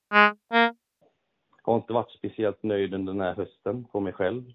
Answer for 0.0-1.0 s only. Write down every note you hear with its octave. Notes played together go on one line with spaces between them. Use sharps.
G#3
A#3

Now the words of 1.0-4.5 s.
jag har inte varit speciellt nöjd under den här hösten på mig själv.